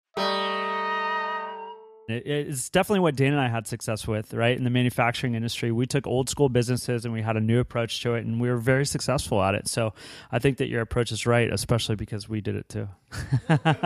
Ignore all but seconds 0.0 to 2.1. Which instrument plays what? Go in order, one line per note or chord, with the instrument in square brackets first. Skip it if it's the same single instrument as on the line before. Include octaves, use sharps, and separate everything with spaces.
[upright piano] G3 [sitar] A3 [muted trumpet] D#5 [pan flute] A#5